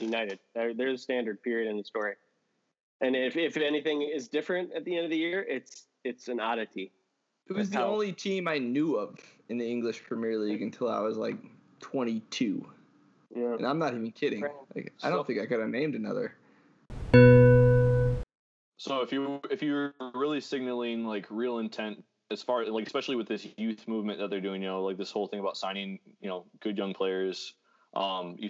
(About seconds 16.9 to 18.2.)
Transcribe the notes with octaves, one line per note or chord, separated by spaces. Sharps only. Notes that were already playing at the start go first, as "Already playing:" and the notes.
B2 B4